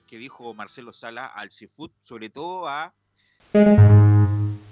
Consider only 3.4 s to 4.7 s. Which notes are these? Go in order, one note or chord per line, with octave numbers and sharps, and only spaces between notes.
G#3
G#3
G#2
G#2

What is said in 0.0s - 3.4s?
que dijo Marcelo Sala al Cifut, sobre todo a